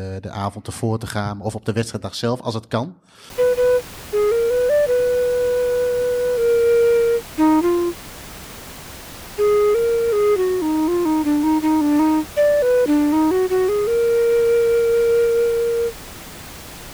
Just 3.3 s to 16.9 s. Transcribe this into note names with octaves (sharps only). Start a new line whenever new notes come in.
B4
B4
G#4
A#4
B4
D5
B4
A#4
D#4
F4
G#4
A#4
G#4
F#4
D#4
F4
D#4
D4
D#4
D#4
D4
D#4
D5
B4
D4
D#4
F#4
F#4
G#4
A#4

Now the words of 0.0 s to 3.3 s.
de avond ervoor te gaan, of op de wedstrijddag zelf, als het kan.